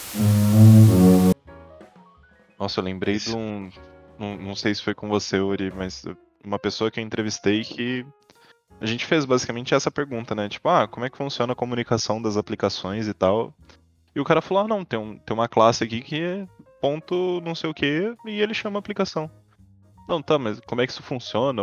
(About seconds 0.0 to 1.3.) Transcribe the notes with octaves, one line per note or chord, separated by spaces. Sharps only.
G#2
A2
F#2